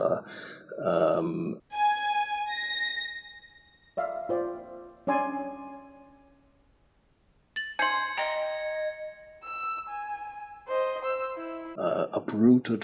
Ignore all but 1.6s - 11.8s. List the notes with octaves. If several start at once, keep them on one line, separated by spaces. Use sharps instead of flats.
G#5
A#6
D5 E5 F5
F4 C5 D5
C#4 D4 D5 G#5 C6
A6 F#7
G#5 C6 G6 G#6 C7 C#7 F#7
D#5 G5 A#5
E6
G#5
C5 D#5
C5 E6
E4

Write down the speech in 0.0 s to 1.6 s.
uh, um,